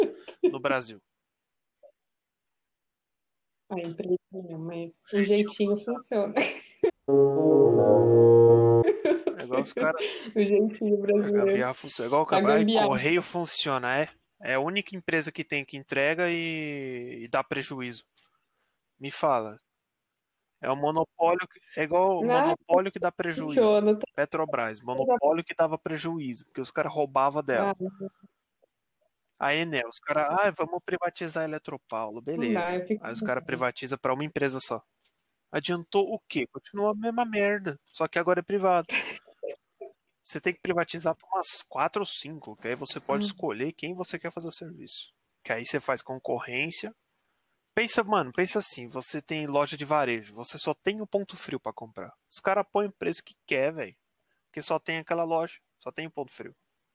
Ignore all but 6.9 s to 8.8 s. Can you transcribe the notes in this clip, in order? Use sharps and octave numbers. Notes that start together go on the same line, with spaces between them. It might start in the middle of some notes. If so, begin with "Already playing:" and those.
C#3
D#3
C#3
A#2
G#2
A#2
A#2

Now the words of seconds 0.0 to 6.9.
no Brasil. A empresa não, mas o jeitinho funciona.